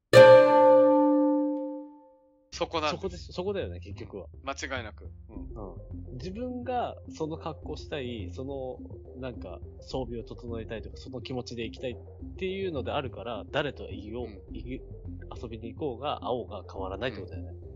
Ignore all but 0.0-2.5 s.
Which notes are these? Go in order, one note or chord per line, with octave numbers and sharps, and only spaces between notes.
D4 C5 D5